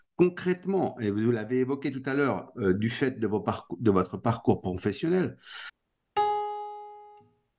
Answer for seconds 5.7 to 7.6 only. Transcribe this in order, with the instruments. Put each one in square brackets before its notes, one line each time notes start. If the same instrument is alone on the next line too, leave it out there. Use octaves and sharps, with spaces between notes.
[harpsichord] G#4